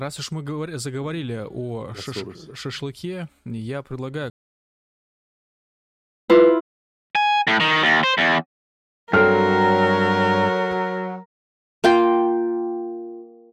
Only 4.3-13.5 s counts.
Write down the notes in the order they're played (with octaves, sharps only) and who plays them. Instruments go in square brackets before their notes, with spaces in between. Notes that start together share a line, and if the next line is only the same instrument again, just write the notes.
[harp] E4 F4 [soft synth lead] B4
[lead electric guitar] G#5
A2
D#3
D#2
C5
E2
[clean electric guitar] G2 C4 [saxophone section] F#3 [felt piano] A4 F6 [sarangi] A#4
[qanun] A#3 F4 G5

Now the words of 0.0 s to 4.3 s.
раз уж мы говори- заговорили о шаш- шашлыке, я предлагаю,